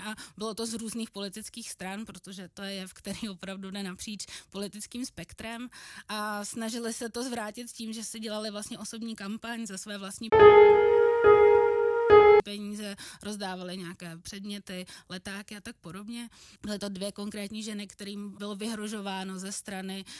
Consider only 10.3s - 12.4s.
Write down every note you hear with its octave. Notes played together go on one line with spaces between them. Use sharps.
A4
G#4 A#4
G#4
G#4 A4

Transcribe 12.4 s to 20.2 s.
peníze, rozdávali nějaké předměty, letáky a tak podobně. Byly to dvě konkrétní ženy, kterým bylo vyhrožováno ze strany